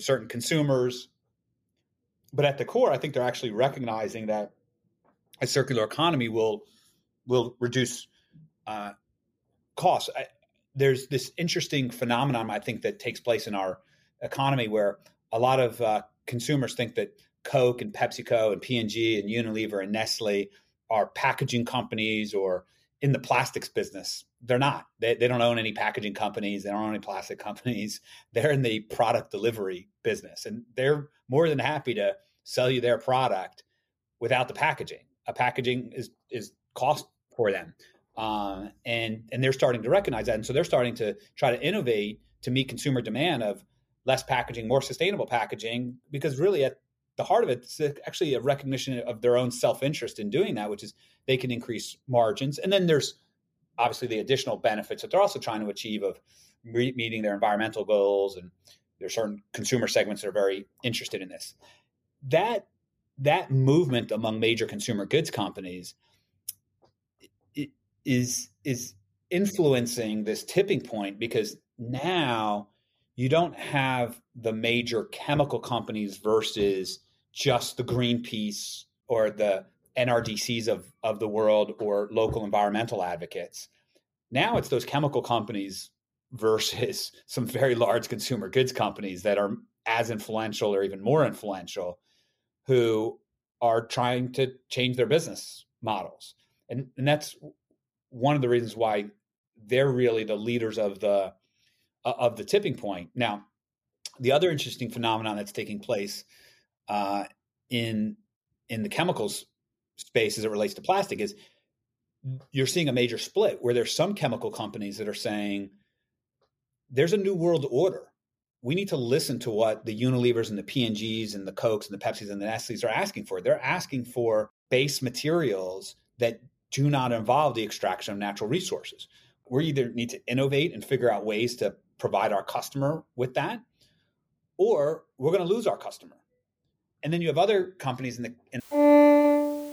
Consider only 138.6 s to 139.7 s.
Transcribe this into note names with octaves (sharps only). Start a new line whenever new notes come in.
D4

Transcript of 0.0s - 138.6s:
certain consumers. But at the core, I think they're actually recognizing that a circular economy will will reduce uh, costs. I, there's this interesting phenomenon I think that takes place in our economy where a lot of uh, consumers think that Coke and PepsiCo and P&G and Unilever and Nestle are packaging companies or in the plastics business. They're not. They, they don't own any packaging companies. They don't own any plastic companies. They're in the product delivery business, and they're more than happy to sell you their product without the packaging. A packaging is is cost for them, um, and and they're starting to recognize that, and so they're starting to try to innovate to meet consumer demand of less packaging, more sustainable packaging, because really at the heart of it is actually a recognition of their own self interest in doing that, which is they can increase margins. And then there's obviously the additional benefits that they're also trying to achieve of re- meeting their environmental goals. And there are certain consumer segments that are very interested in this. That that movement among major consumer goods companies is is influencing this tipping point because now you don't have the major chemical companies versus just the Greenpeace or the NRDCs of, of the world or local environmental advocates. Now it's those chemical companies versus some very large consumer goods companies that are as influential or even more influential who are trying to change their business models. And, and that's one of the reasons why they're really the leaders of the uh, of the tipping point. Now, the other interesting phenomenon that's taking place uh, in in the chemicals space as it relates to plastic is you're seeing a major split where there's some chemical companies that are saying there's a new world order. We need to listen to what the Unilevers and the P&Gs and the Cokes and the Pepsis and the Nestle's are asking for. They're asking for base materials that do not involve the extraction of natural resources. We either need to innovate and figure out ways to provide our customer with that, or we're going to lose our customer. And then you have other companies in the in